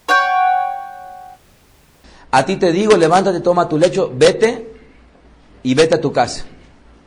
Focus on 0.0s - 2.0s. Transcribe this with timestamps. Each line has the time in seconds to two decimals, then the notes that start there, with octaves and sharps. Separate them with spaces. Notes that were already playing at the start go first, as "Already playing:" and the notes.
0.09 C#5 F#5 G5